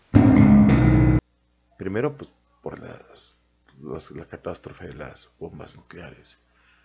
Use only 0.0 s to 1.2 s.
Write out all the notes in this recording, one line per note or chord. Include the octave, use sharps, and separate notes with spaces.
D2 G#2 C4 D4
D#1 C#2
B1 A2 D#3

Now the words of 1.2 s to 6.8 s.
Primero, pues por las, la catástrofe de las bombas nucleares.